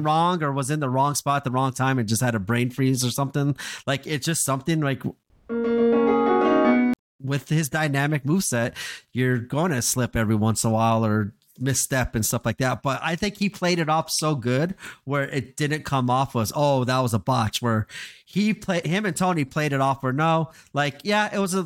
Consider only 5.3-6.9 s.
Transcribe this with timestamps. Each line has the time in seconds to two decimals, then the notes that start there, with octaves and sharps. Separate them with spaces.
5.49 A#3
5.64 A#3
5.78 A#3
5.92 C#4
6.07 G#4
6.26 F#4
6.41 C#4
6.45 D#4
6.65 B3